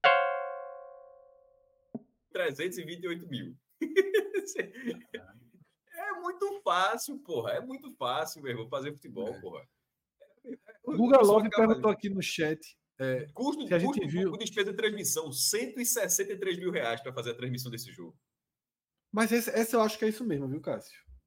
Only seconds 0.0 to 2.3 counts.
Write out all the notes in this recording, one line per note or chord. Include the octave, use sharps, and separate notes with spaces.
C5 C#5 F5 F#5